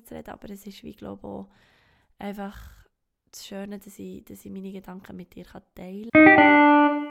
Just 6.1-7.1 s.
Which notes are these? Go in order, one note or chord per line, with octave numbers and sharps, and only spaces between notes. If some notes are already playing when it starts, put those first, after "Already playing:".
D#4
G4
D4